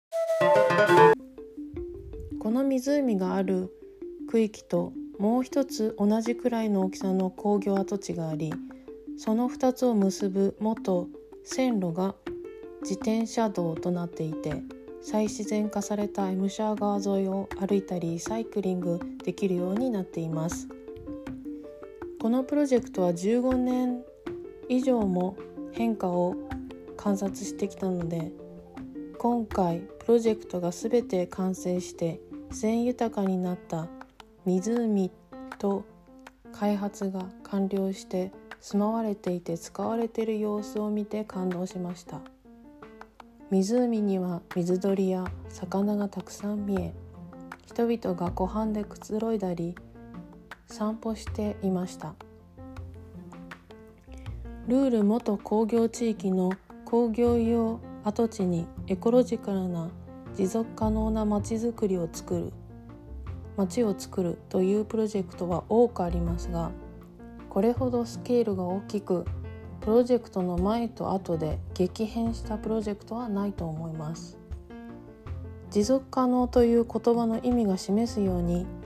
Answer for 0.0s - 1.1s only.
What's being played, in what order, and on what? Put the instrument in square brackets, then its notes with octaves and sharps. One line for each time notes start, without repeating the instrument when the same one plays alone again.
[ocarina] E5
E5
[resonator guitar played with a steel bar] F3 [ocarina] D5
[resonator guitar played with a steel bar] G#3 [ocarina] C5
[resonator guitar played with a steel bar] F3
G#3
[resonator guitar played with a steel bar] F3 [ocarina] F4
[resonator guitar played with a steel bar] E3 [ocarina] A4